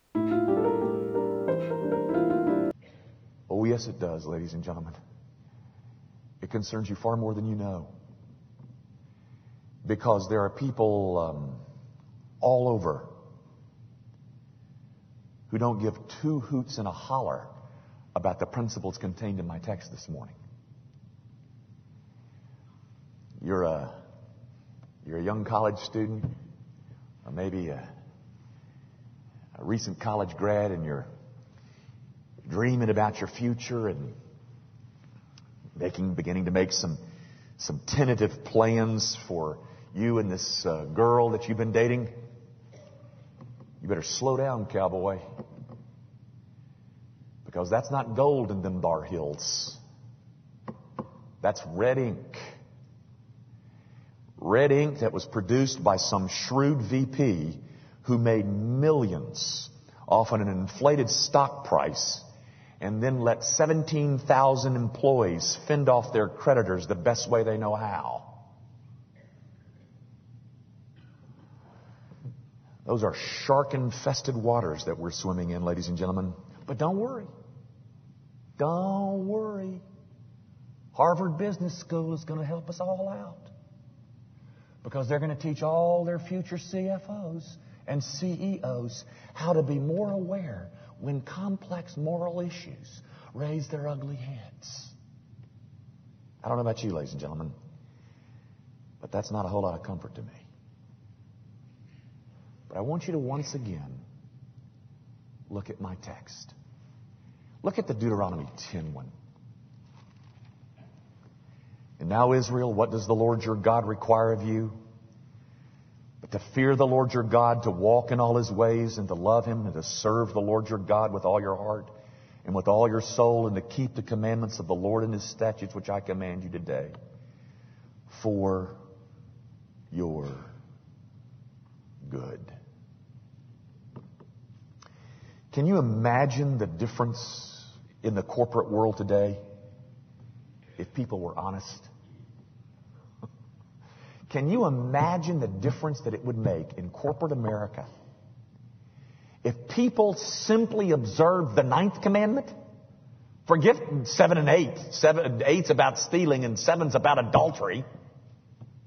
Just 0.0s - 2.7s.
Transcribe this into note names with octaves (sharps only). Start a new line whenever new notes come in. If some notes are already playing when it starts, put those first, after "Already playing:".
A2 E4
F4
G3 D4 G4
A4
A#4
A2 G4
G3 D4 A#4
E3 C5
A#4
G3 D4
A#4
E4
E3 F4
F4
G3 D4 E4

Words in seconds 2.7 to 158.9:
Oh, yes, it does, ladies and gentlemen. It concerns you far more than you know. Because there are people um, all over who don't give two hoots and a holler about the principles contained in my text this morning. You're a, you're a young college student, or maybe a, a recent college grad, and you're dreaming about your future and making, beginning to make some, some tentative plans for you and this uh, girl that you've been dating. You better slow down, cowboy. Because that's not gold in them bar hills. That's red ink. Red ink that was produced by some shrewd VP who made millions off an inflated stock price and then let 17,000 employees fend off their creditors the best way they know how. Those are shark infested waters that we're swimming in, ladies and gentlemen. But don't worry. Don't worry. Harvard Business School is going to help us all out. Because they're going to teach all their future CFOs and CEOs how to be more aware when complex moral issues raise their ugly heads. I don't know about you, ladies and gentlemen, but that's not a whole lot of comfort to me. But I want you to once again look at my text. Look at the Deuteronomy 10 one. And now, Israel, what does the Lord your God require of you? To fear the Lord your God, to walk in all his ways, and to love him, and to serve the Lord your God with all your heart, and with all your soul, and to keep the commandments of the Lord and his statutes, which I command you today, for your good. Can you imagine the difference in the corporate world today if people were honest? Can you imagine the difference that it would make in corporate America if people simply observed the ninth commandment? Forget seven and eight. Seven, eight's about stealing and seven's about adultery.